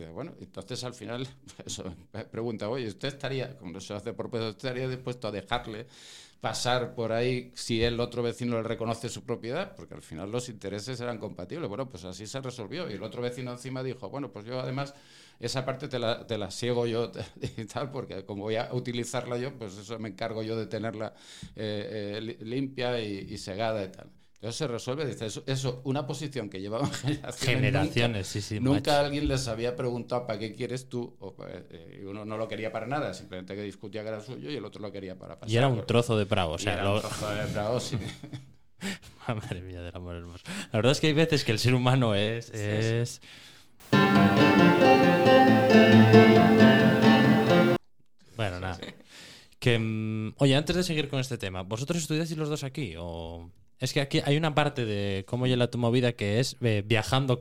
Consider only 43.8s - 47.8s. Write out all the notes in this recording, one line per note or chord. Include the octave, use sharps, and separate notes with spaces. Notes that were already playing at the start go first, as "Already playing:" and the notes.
D3 G3 D4 A4
G2
D3 G3 D4 A4
F3
C4 G4
F3
C4 G4
A2
A3 F4 A4
A2
A3 F4 A4
F2
C3 A3 D4
F2
C3 A3 D4
F2
C3 F3